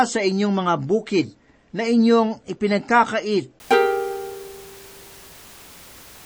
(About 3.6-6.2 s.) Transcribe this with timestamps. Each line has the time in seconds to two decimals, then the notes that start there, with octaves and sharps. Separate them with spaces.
3.71 G4 G#4 A#4 G5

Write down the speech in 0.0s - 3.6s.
sa inyong mga bukid na inyong ipinagkakait